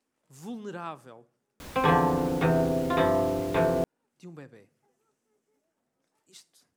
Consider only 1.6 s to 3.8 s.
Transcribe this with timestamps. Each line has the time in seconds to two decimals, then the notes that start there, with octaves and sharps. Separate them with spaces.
1.76 C4
1.84 E2 D3 F3 D4
2.41 E2 C3 E3
2.90 F4
2.97 G2 F3 E4
3.54 F2 C3 E3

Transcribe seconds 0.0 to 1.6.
vulnerável